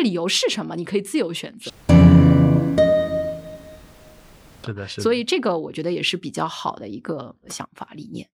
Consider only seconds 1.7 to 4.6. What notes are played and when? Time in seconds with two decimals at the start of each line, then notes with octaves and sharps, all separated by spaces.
1.89 F2 C#3 E3 B3 D5
2.78 D#5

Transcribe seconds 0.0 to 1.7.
理由是什么？你可以自由选择。